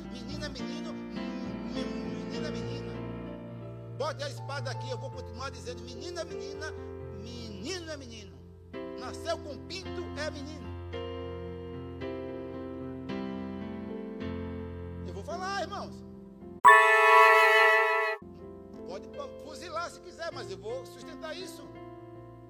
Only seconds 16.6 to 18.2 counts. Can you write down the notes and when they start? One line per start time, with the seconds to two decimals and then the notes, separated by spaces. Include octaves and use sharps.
16.65 G#4 A4 E5 B5 C#6 A6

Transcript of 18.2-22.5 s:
Pode fuzilar se quiser, mas eu vou sustentar isso.